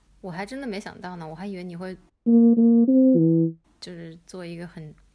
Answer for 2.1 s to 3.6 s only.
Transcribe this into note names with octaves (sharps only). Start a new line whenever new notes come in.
A#3
A#3
C4
E3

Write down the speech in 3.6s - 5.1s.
就是做一个很